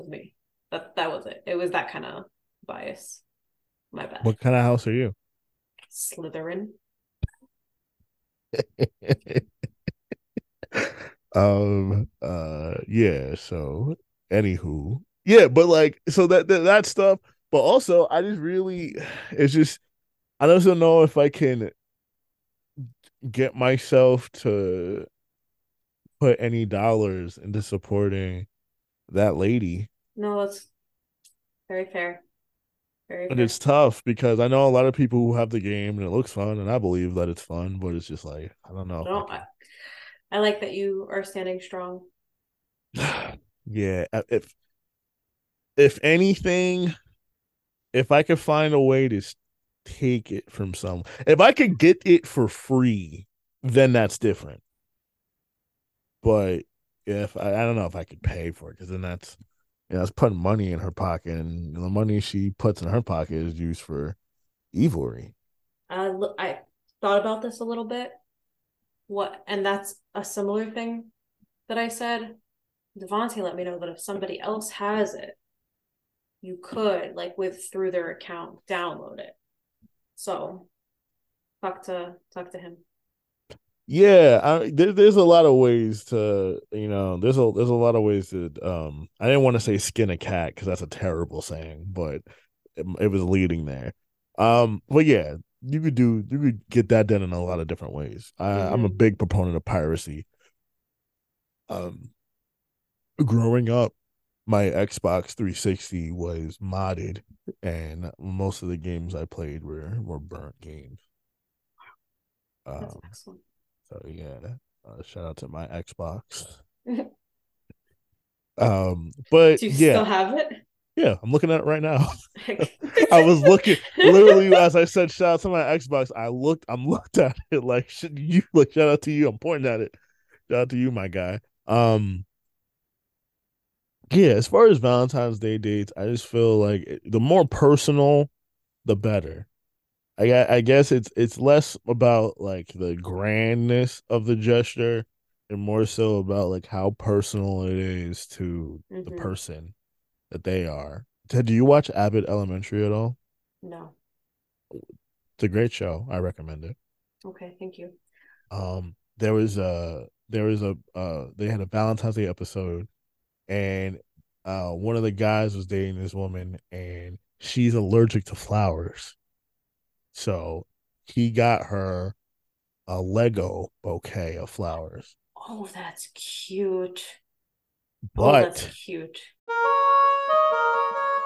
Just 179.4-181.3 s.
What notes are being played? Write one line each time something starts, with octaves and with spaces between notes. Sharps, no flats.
A#4
C#5
D#5
A#4
C#5
C#5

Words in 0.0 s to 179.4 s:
as me. That that was it. It was that kind of bias. My bad. what kind of house are you Slytherin. um uh yeah so anywho yeah but like so that that, that stuff but also I just really it's just I just don't know if I can get myself to put any dollars into supporting that lady. No, that's very fair. Very And it's tough because I know a lot of people who have the game and it looks fun and I believe that it's fun, but it's just like I don't know. I No, I, I like that you are standing strong. yeah, if if anything, if I could find a way to take it from some, if I could get it for free, then that's different. But if I, I don't know if I could pay for it, because then that's you know, that's putting money in her pocket, and the money she puts in her pocket is used for evilry. I I thought about this a little bit. What, and that's a similar thing that I said. Devontae let me know that if somebody else has it, you could like with through their account download it. So, talk to talk to him. Yeah, I, there, there's a lot of ways to, you know, there's a there's a lot of ways to. Um, I didn't want to say skin a cat because that's a terrible saying, but it, it was leading there. Um, but yeah, you could do you could get that done in a lot of different ways. I, I'm a Mhm. big proponent of piracy. Um, growing up, my Xbox 360 was modded, and most of the games I played were were burnt games. That's Um, excellent. So yeah, uh, shout out to my Xbox. um, but Do you yeah, still have it? yeah, I'm looking at it right now. I was looking literally as I said, shout out to my Xbox. I looked, I'm looked at it like should you like shout out to you. I'm pointing at it. Shout out to you, my guy. Um, yeah, as far as Valentine's Day dates, I just feel like the more personal, the better. I I guess it's it's less about like the grandness of the gesture and more so about like how personal it is to the Mhm. person that they are. Ted, do you watch Abbott Elementary at all? No. It's a great show. I recommend it. Okay, thank you. Um, there was a there was a uh they had a Valentine's Day episode, and uh one of the guys was dating this woman, and she's allergic to flowers, so he got her a Lego bouquet of flowers, Oh, that's cute. oh, but that's cute.